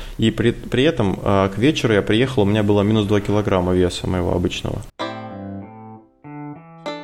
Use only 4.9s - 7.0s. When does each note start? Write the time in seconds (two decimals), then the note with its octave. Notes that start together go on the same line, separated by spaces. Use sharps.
4.99 A2 C4 E4 G4 D5
5.31 G2
5.62 A2
6.24 D3
6.56 E3
6.86 D4 A4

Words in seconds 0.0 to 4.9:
И при, при этом а, к вечеру я приехал, у меня было минус 2 килограмма веса моего обычного.